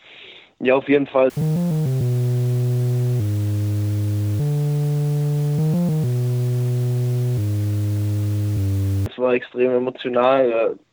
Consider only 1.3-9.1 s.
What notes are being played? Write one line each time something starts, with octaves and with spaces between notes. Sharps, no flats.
D3
D#3
F3
D#3
C3
B2
G#2
D3
D#3
F3
D#3
B2
G#2
G2